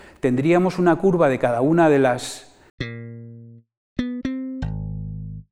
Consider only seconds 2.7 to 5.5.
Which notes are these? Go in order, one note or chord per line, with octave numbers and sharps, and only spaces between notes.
A#2
B3
C4
G#1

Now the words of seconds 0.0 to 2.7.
tendríamos una curva de cada una de las